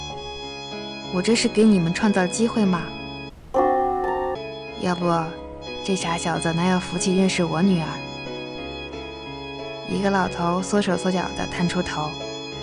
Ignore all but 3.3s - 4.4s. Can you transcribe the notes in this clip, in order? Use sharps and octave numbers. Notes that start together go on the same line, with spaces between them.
C4 D4 F#4
A5 A#5